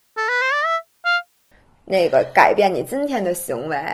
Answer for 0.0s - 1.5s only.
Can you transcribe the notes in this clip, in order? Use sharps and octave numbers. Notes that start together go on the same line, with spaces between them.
A4
B4
C5
D5
E5
F5